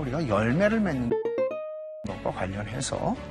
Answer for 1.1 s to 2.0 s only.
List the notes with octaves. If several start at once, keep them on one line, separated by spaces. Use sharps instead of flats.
A4
A#4
C5
D#5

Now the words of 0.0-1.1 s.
우리가 열매를 맺는